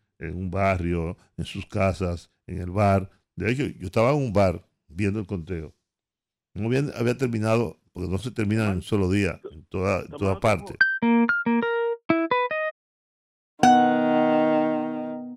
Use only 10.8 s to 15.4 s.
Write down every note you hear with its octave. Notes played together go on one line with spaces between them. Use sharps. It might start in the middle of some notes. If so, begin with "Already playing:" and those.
G6
A#3
F6
A#3
A#4
E4
B4
D#5
D#3 B3 F#5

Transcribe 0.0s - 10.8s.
en un barrio, en sus casas, en el bar. De hecho, yo estaba en un bar viendo el conteo. No había, terminado, porque no se termina en un solo día, en toda, toda parte.